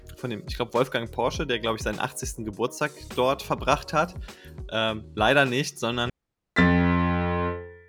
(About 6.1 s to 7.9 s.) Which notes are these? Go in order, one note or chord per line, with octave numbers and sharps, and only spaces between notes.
F2 A6 B6